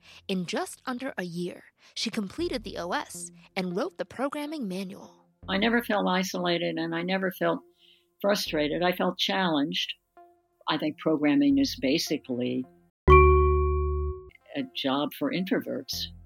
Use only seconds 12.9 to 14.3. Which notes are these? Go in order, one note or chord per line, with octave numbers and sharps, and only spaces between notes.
D2 F#4 C#6 D7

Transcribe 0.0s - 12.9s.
In just under a year, she completed the OS and wrote the programming manual. I never felt isolated and I never felt frustrated. I felt challenged. I think programming is basically